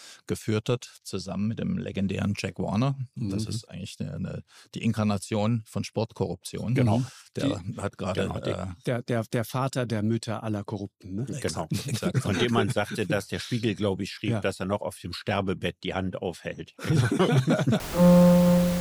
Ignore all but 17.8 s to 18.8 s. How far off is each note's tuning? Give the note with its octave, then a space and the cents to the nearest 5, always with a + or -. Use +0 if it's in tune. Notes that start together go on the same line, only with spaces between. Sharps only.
F3 +20